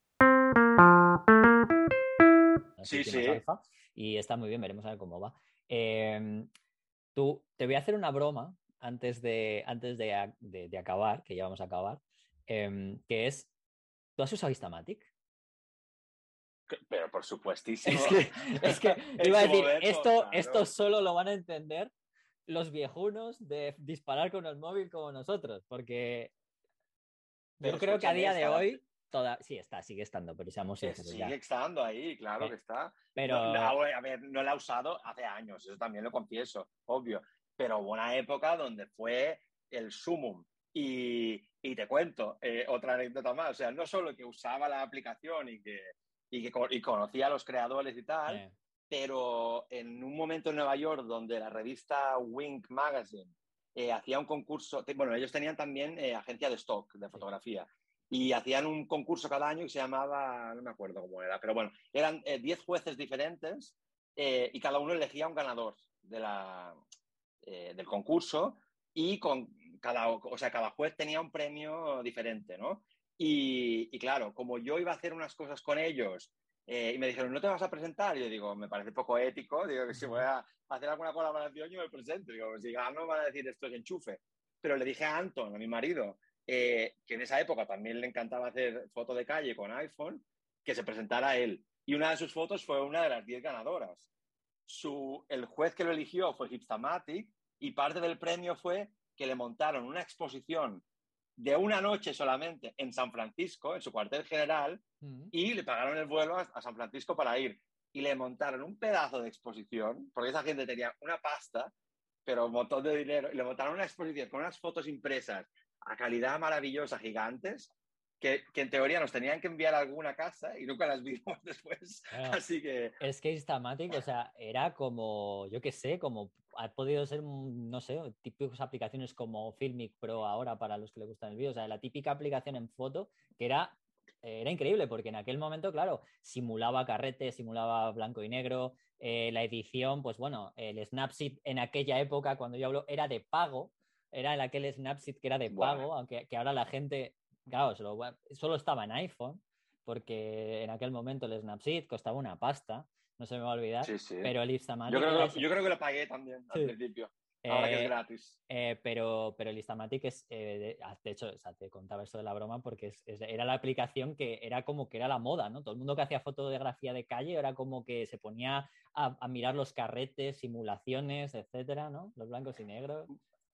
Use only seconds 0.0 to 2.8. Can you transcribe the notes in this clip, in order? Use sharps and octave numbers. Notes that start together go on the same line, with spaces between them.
C4
A#3
F3
A3
A#3
E4
C5
E4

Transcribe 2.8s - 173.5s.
sí, sí. y está muy bien, veremos a ver cómo va. tú, te voy a hacer una broma antes de, antes de, acabar, que ya vamos a acabar, em, que es, ¿tú has usado Instamatic? Pero por supuestísimo. Es que, iba a decir, esto, esto solo lo van a entender los viejunos de disparar con el móvil como nosotros, porque yo creo que a día de hoy toda... sí está, sigue estando, pero seamos sinceros. Sigue estando ahí, claro que está. Pero a ver, no la he usado hace años, eso también lo confieso, obvio pero hubo una época donde fue el sumum. Y, y te cuento eh, otra anécdota más, o sea, no solo que usaba la aplicación y que, y que y conocía a los creadores y tal, pero en un momento en Nueva York donde la revista Wink Magazine eh, hacía un concurso, bueno, ellos tenían también eh, agencia de stock de fotografía y hacían un concurso cada año que se llamaba, no me acuerdo cómo era, pero bueno, eran 10 jueces diferentes y cada uno elegía un ganador de la, eh, del concurso y con cada, o sea, cada juez tenía un premio diferente, ¿no? Y, claro, como yo iba a hacer unas cosas con ellos eh, y me dijeron, ¿no te vas a presentar? Y yo digo, me parece poco ético, digo que si voy a hacer alguna colaboración yo me presento, digo, si gano van a decir esto es enchufe. Pero le dije a Anton, a mi marido, eh, que en esa época también le encantaba hacer foto de calle con iPhone, que se presentara él. Y una de sus fotos fue una de las 10 ganadoras el juez que lo eligió fue Hipstamatic y parte del premio fue que le montaron una exposición de una noche solamente en San Francisco, en su cuartel general, mm. y le pagaron el vuelo a, San Francisco para ir. Y le montaron un pedazo de exposición, porque esa gente tenía una pasta, pero un montón de dinero, y le montaron una exposición con unas fotos impresas a calidad maravillosa, gigantes, que, en teoría nos tenían que enviar a alguna casa y nunca las vimos después. Así que. Es que Instamatic, o sea, era como, yo qué sé, como ha podido ser, no sé, típicas aplicaciones como Filmic Pro ahora para los que le gustan el vídeo, o sea, la típica aplicación en foto que era. Era increíble porque en aquel momento, claro, simulaba carrete, simulaba blanco y negro, eh, la edición, pues bueno, el Snapseed en aquella época, cuando yo hablo, era de pago, era en aquel Snapseed que era de pago, aunque que ahora la gente claro, solo, estaba en iPhone, porque en aquel momento el Snapseed costaba una pasta, no se me va a olvidar, pero el Instamatic... Yo creo, que lo, pagué también al principio. Ahora que es eh, gratis. Eh, pero, pero el Instamatic es, eh, de, hecho, te contaba esto de la broma porque era la aplicación que era como que era la moda, ¿no? Todo el mundo que hacía fotografía de calle era como que se ponía a, a mirar los carretes, simulaciones, etcétera, ¿no? Los blancos y negros.